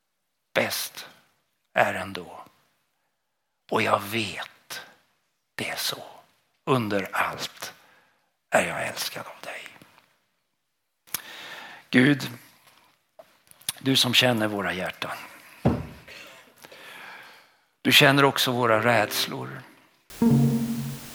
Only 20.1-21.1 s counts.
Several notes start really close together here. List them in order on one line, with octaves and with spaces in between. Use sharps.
A#3 A3 C#3